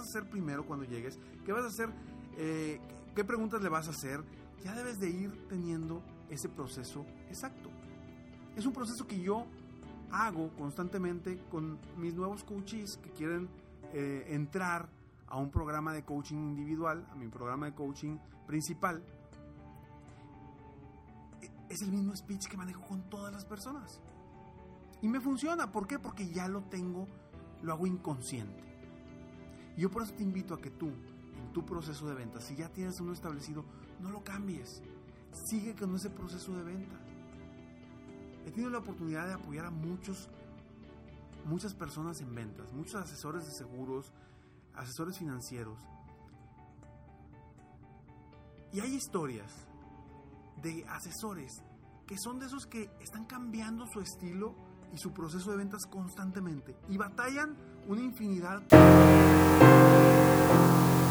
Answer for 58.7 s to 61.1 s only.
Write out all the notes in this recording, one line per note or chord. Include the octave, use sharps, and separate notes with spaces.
F1 F2 C3 D#3 D#5
F1 F2 C3 D#3 C5
F1 F2 C3 D#3